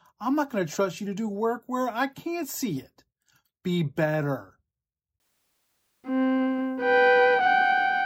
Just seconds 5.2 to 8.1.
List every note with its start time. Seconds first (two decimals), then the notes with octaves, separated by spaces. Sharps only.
6.08 C4
6.82 B4 G5
7.42 F#5 G5